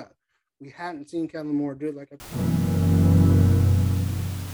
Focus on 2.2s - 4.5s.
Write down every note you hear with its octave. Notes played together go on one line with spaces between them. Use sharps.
F#1 F#2 B2 E3